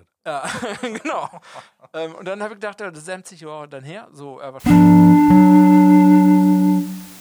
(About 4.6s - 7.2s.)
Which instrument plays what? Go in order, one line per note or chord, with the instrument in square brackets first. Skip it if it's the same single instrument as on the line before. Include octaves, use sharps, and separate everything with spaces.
[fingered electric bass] F3 B3 [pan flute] D4
[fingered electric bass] F#3